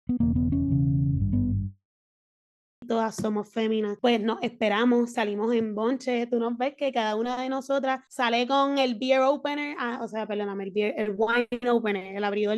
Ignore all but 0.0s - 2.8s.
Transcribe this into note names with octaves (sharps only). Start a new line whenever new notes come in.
B3
E1 E2 C#3 A#3
B3
C#4
E1 E2 C#3
G#1 G2
B3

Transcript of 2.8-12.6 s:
todas somos féminas, pues nos esperamos, salimos en bonche, tú nos ves que cada una de nosotras sale con el beer opener, ah, o sea, perdóname, el, beer, el wine opener, el abridor